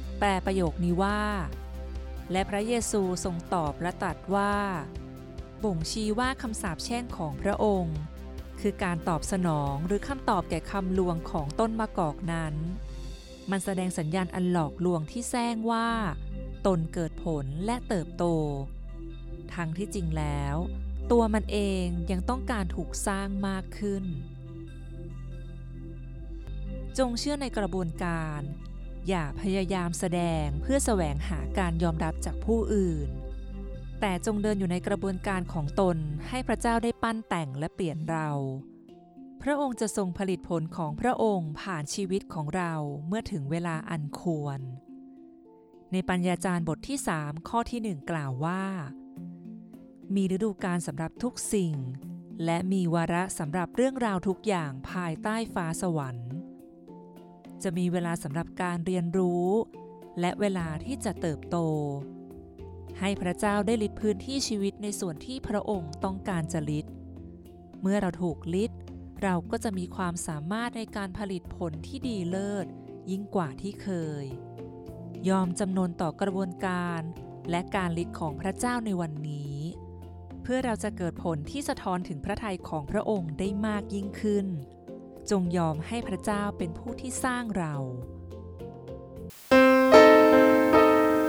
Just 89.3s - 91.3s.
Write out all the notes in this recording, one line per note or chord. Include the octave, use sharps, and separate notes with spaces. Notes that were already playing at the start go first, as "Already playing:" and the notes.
C4
D#4 A4 D#5
C4
D#4 A4 D#5